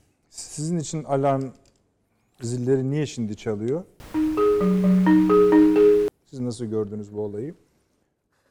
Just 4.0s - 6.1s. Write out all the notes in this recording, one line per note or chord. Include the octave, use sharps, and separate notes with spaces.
D#4
G#4
F#3
F#3
D#4
G#4
D#4
G#4